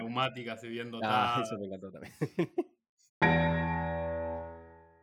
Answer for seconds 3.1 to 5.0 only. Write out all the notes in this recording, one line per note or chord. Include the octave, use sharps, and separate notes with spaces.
E2 A5 G#6 A#6 D7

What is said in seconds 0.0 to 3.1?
neumáticas y bien Ah, dotadas. eso me encantó también.